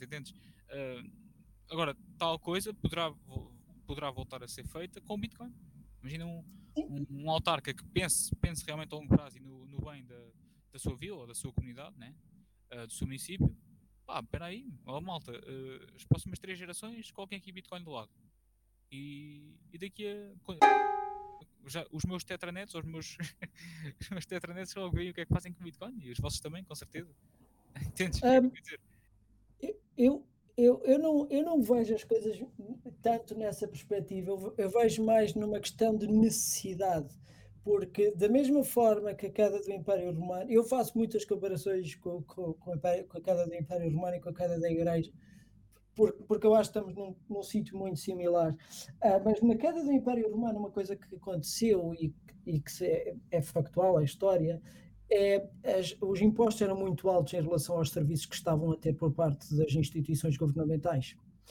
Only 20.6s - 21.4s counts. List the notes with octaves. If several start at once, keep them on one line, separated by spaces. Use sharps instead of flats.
G4 G#4